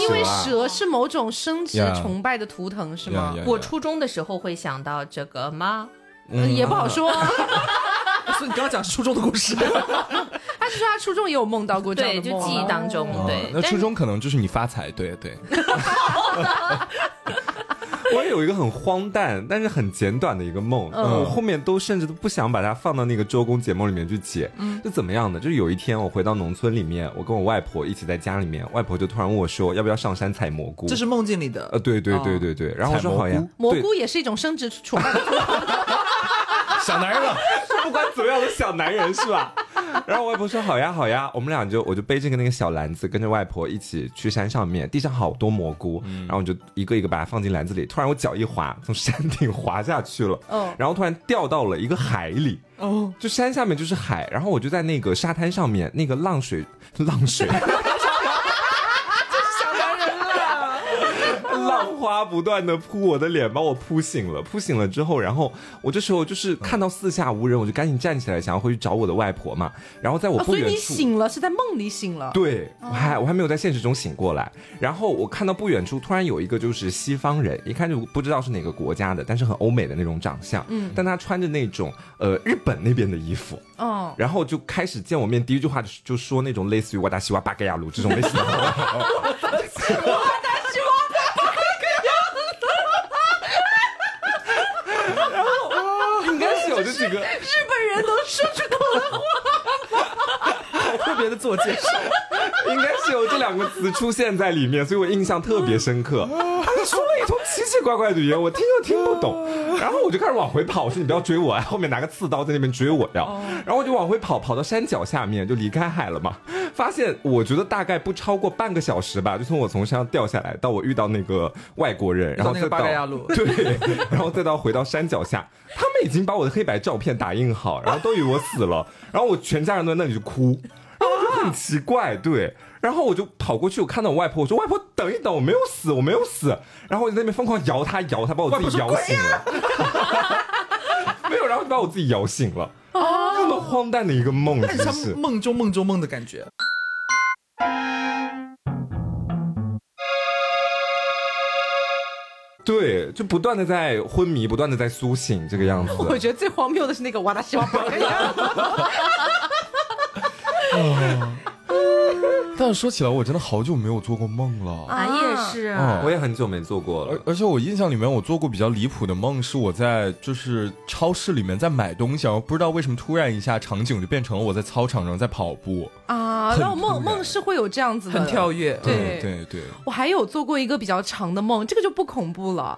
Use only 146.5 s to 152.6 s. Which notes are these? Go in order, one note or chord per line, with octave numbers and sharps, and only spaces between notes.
F6 F#6
C6 F#6 C7
C4 A#4 F5 G5 G#5 B5
C3 F3 A#3 C4
A#1 E2 G#2
E3 F3 A#3
G#2 A3
C#5 F5 D#6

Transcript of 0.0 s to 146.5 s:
因为蛇是某种生殖崇拜的图腾，是吗？我初中的时候会想到这个吗？也不好说。所以你刚刚讲初中的故事，他是说他初中也有梦到过这样的梦，就记忆当中。对，那初中可能就是你发财，对对。我也有一个很荒诞，但是很简短的一个梦，我后面都甚至都不想把它放到那个周公解梦里面去解，就怎么样的？就是有一天我回到农村里面，我跟我外婆一起在家里面，外婆就突然问我说，要不要上山采蘑菇？这是梦境里的，呃，对对对对对，然后我说好呀，蘑菇也是一种生殖崇拜。小男人了，不管怎么样的小男人是吧？然后我外婆说好呀好呀，我们俩就我就背着个那个小篮子，跟着外婆一起去山上面，地上好多蘑菇，然后我就一个一个把它放进篮子里。突然我脚一滑，从山顶滑下去了，然后突然掉到了一个海里，哦，就山下面就是海，然后我就在那个沙滩上面，那个浪水浪水。浪花不断的扑我的脸，把我扑醒了。扑醒了之后，然后我这时候就是看到四下无人，我就赶紧站起来，想要回去找我的外婆嘛。然后在我不远处，所以你醒了是在梦里醒了。对，我还我还没有在现实中醒过来。然后我看到不远处突然有一个就是西方人，一看就不知道是哪个国家的，但是很欧美的那种长相。嗯，但他穿着那种呃日本那边的衣服。哦，然后就开始见我面，第一句话就就说那种类似于瓦达西哇巴格亚鲁这种类型的话。有这几个日本人能说出口的话，好特别的自我介绍，应该是有这两个词出现在里面，所以我印象特别深刻。他就说了一通奇奇怪怪的语言，我听又听不懂，然后我就开始往回跑，我说你不要追我啊，后面拿个刺刀在那边追我呀，然后我就往回跑，跑到山脚下面就离开海了嘛。发现我觉得大概不超过半个小时吧，就从我从山上掉下来到我遇到那个外国人，然后再到对，然后再到回到山脚下，他们已经把我的黑白照片打印好，然后都以为我死了， 然后我全家人都在那里就哭，然后我就很奇怪，对，然后我就跑过去，我看到我外婆，我说外婆等一等，我没有死，我没有死，然后我在那边疯狂摇她，摇她，把我自己摇醒了，没有，然后就把我自己摇醒了。啊，这么荒诞的一个梦，是梦中梦中梦的感觉。